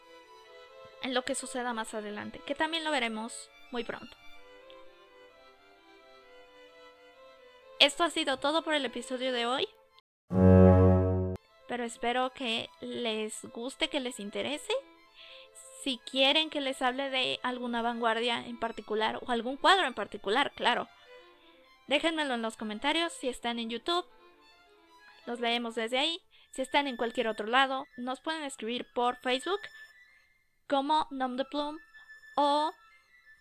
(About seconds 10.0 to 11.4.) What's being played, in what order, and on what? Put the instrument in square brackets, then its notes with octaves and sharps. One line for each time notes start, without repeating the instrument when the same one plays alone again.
[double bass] F#2